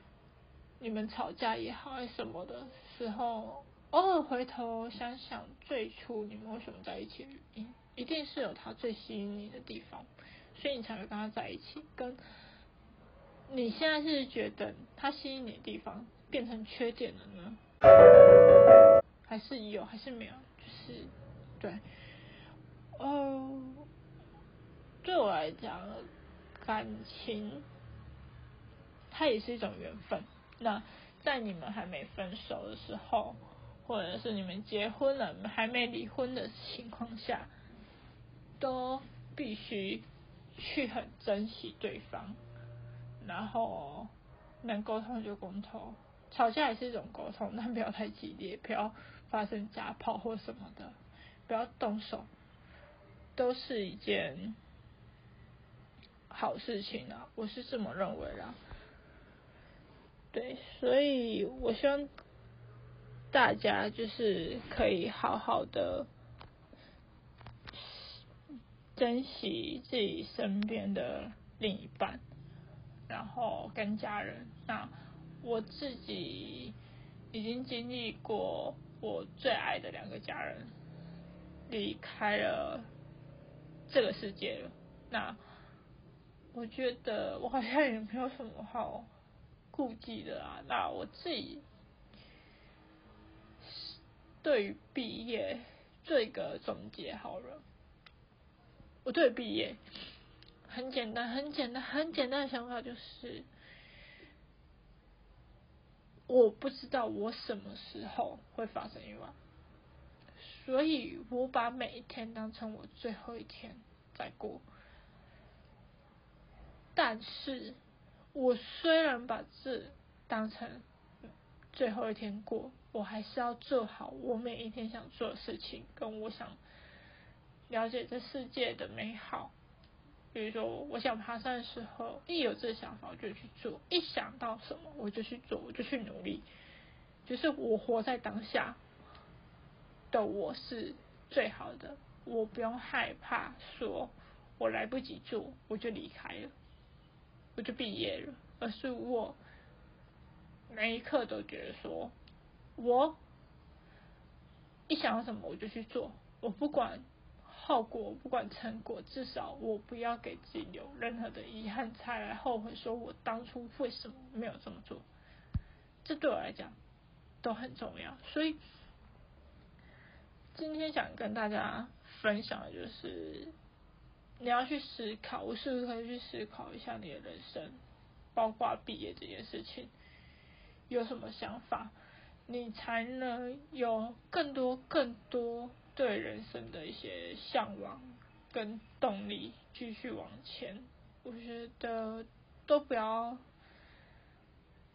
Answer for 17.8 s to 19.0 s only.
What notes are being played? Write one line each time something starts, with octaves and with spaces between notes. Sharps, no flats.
C#5 E5
B4 D5
C#5
B4
C#5
C#5 E5